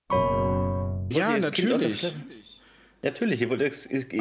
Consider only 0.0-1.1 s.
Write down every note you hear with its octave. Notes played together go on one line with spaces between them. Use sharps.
F#1 F#2 B2 C#5 B5 C#6